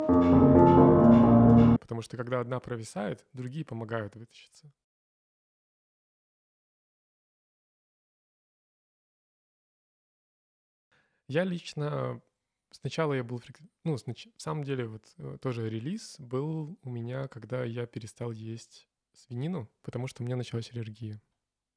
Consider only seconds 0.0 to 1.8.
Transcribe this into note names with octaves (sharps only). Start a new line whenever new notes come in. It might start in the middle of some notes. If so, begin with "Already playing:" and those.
Already playing: D#4
F2
F#1
F3
G#1
A#2
A#1
D#2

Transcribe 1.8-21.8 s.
потому что когда одна провисает, другие помогают вытащиться. Я лично сначала я был, ну, снач... в самом деле вот э, тоже релиз был у меня, когда я перестал есть свинину, потому что у меня началась аллергия.